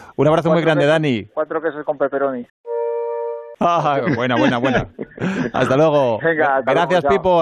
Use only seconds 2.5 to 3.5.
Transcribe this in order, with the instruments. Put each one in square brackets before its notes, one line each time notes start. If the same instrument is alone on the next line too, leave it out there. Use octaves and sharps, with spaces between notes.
[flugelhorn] A#4 [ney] D5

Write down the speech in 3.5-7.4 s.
Ah, buena, buena, buena. hasta luego. Venga, hasta Gracias, luego, Pipo.